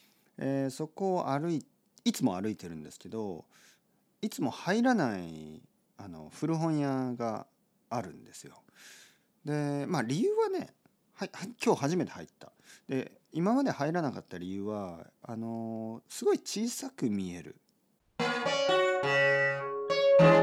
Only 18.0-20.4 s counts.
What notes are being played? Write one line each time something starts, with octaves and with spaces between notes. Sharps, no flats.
A#3
C#4 D5
F#4
C#3
C#5
E3 G#3 D4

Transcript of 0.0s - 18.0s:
えー、そこを歩いいつも歩いてるんですけどいつも入らないあの古本屋があるんですよ。でまあ理由はねはい今日初めて入った。で今まで入らなかった理由はあのすごい小さく見える。